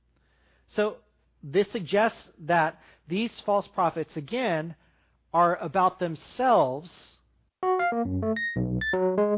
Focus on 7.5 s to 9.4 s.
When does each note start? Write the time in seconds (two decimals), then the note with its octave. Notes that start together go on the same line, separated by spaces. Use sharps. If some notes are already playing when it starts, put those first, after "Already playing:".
7.63 F#4
7.79 F5
7.92 A#3
8.05 F#2
8.22 A3
8.36 A#6
8.56 B1
8.81 A6
8.93 F#3
9.18 G#3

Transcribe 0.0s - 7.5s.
So this suggests that these false prophets, again, are about themselves,